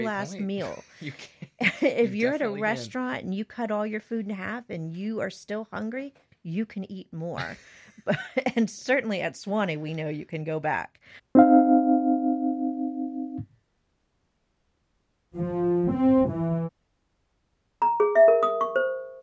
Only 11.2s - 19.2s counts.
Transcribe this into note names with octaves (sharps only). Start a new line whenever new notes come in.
C4 D#4 F5
F3
C4
E3
A#5
G#4
E5
A#4
D#6
C#6
C5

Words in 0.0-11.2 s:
last point. meal. You if You you're at a definitely can. restaurant and you cut all your food in half and you are still hungry, you can eat more. And certainly at Suwannee, we know you can go back.